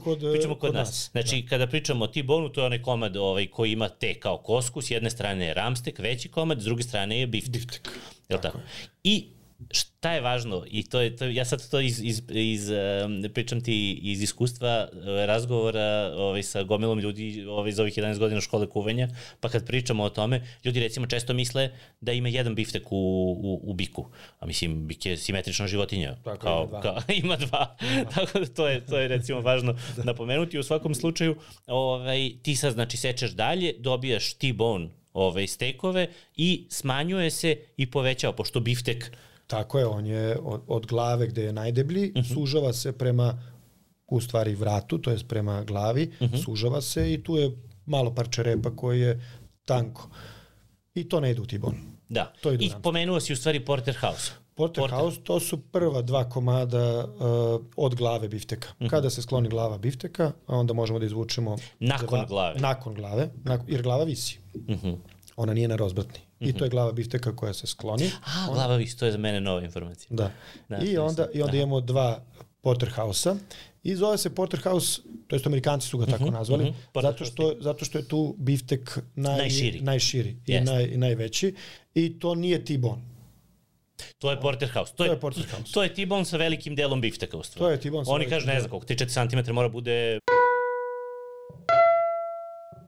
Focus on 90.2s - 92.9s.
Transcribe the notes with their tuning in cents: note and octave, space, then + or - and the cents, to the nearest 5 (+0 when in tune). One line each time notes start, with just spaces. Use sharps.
B4 -15
E5 +40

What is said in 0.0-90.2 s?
kod, pričamo kod, kod nas. nas. Znači, kada pričamo o T-bonu, to je onaj komad ovaj, koji ima te kao kosku, s jedne strane je ramstek, veći komad, s druge strane je biftek. Biftek. Jel tako? I šta je važno, i to je, to, ja sad to iz, iz, iz pričam ti iz iskustva uh, razgovora ovaj, sa gomilom ljudi ovaj, za ovih 11 godina škole kuvenja, pa kad pričamo o tome, ljudi recimo često misle da ima jedan biftek u, u, u biku, a mislim, bik je simetrična životinja. Tako, kao, ima dva. Kao, ima dva. Tako da to je, to je recimo važno napomenuti. U svakom slučaju, ovaj, ti sad znači sečeš dalje, dobijaš T-bone ovaj, stekove i smanjuje se i povećava, pošto biftek Tako je, on je od, od glave gde je najdeblji, Mhm. sužava se prema u stvari vratu, to jest prema glavi, Mhm. sužava se i tu je malo parče repa koje je tanko. I to ne ide u tibon. Da. To ide I ramstek. pomenuo si u stvari Porterhouse. Porterhouse, to su prva dva komada uh, od glave bifteka. Kada se skloni glava bifteka, onda možemo da izvučemo... Nakon glave. Nakon glave, jer glava visi. Ona nije na rozbratni. I to je glava bifteka koja se skloni. A, glava vis, to je za mene nova informacija. Da. Da, I onda, I onda imamo dva Porterhouse-a i zove se Porterhouse, to jest Amerikanci su ga tako nazvali, mhm. zato, Porterhouse. što, zato što je tu biftek naj, Najširi. najširi i, Jeste. naj, i najveći i to nije T-bone. To je Porterhouse. To, To je Porterhouse. To je T-bone sa velikim delom bifteka u stvari. To je T-bone sa Oni kažu, ne znam koliko, 3-4 cm mora bude...